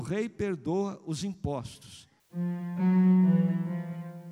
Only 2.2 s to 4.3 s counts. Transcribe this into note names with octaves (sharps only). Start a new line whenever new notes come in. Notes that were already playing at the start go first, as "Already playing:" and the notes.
F3
F#3
E3
F3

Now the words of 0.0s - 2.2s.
rei perdoa os impostos